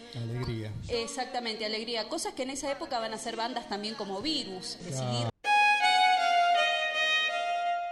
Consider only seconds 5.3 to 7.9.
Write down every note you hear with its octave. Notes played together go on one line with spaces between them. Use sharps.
G#5
F#5
F5
D#5
D#5
F5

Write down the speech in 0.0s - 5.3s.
Alegría. Exactamente, alegría. Cosas que en esa época van a ser bandas también como Virus, que si Claro.